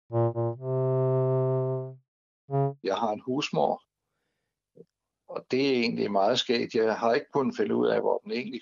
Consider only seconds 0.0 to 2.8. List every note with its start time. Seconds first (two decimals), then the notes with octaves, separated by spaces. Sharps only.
0.12 A#2
0.34 A#2
0.56 C3
2.51 C#3